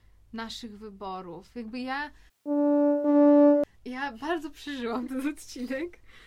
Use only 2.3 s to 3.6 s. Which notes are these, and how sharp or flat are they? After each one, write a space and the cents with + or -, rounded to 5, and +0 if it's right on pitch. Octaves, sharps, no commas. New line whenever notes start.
D4 -20
D4 -20